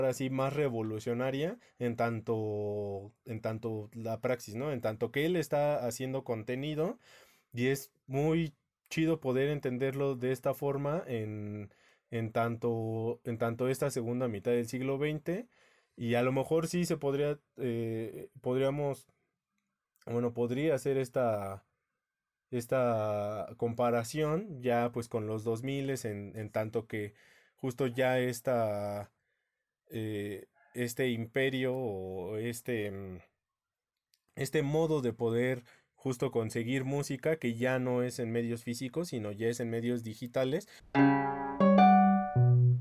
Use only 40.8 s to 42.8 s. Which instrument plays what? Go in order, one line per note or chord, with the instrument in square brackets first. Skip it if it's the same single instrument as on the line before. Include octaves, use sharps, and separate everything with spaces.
[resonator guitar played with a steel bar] C#3 G3
[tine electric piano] G3 [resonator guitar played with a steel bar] C#5
[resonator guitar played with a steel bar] D5 F#5
[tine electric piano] B2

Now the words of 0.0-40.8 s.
así, más revolucionaria en tanto, en tanto la praxis, ¿no? En tanto que él está haciendo contenido y es muy chido poder entenderlo de esta forma en, en, tanto, en tanto esta segunda mitad del siglo XX y a lo mejor sí se podría, eh, podríamos, bueno, podría hacer esta, esta comparación ya pues con los 2000 en, en tanto que justo ya esta, eh, este imperio o este, este modo de poder justo conseguir música que ya no es en medios físicos, sino ya es en medios digitales,